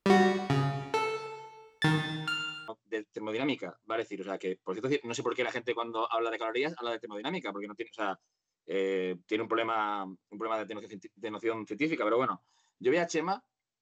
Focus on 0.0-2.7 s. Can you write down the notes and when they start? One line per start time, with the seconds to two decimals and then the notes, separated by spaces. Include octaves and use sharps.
0.06 G3 F#4
0.50 C#3
0.94 A4
1.82 D#3 A6
2.28 F6